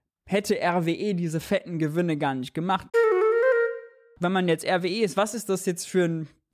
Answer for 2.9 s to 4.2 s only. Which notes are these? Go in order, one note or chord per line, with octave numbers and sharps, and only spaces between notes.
A#4
A4
F#4
A4
A#4
C5
A#4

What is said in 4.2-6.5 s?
Wenn man jetzt RWE ist, was ist das jetzt für ein,